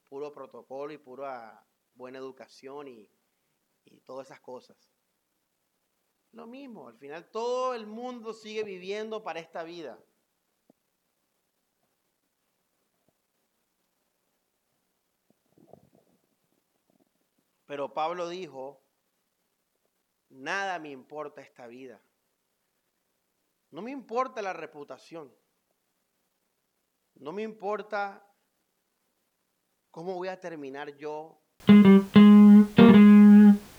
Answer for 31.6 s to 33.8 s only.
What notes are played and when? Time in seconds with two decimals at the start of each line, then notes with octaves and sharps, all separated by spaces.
31.69 G#3
31.85 G3
32.16 G#3
32.78 G3 A#3
32.89 G3
32.94 G#3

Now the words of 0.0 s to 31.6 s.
puro protocolo y pura buena educación y, y todas esas cosas. Lo mismo, al final todo el mundo sigue viviendo para esta vida. Pero Pablo dijo, nada me importa esta vida. No me importa la reputación. No me importa cómo voy a terminar yo